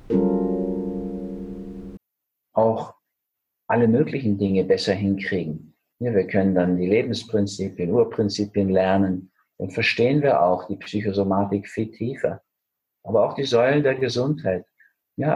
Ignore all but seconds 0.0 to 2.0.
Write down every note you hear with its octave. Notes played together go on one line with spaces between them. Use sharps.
F#3 G3 C#4 F4 A4 A#4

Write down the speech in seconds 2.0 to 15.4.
auch alle möglichen Dinge besser hinkriegen. Ja, wir können dann die Lebensprinzipien, Urprinzipien lernen. Dann verstehen wir auch die Psychosomatik viel tiefer. Aber auch die Säulen der Gesundheit. Ja,